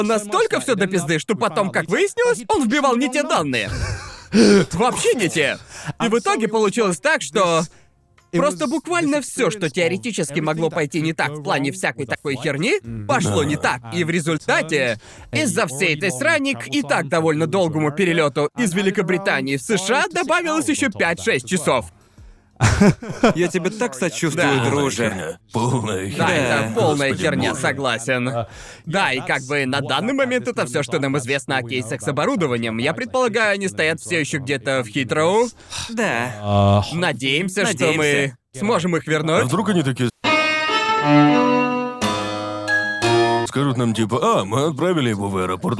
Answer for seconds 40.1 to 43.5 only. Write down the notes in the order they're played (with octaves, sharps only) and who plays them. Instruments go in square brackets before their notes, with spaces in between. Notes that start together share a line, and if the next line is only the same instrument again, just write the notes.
[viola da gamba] D#4
A4
D3
B3
[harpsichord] G#2 [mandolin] B3 D6
[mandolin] G#5
[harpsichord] A#2 [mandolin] D#4 F4 A#4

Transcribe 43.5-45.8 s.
скажут нам типа, а, мы отправили его в аэропорт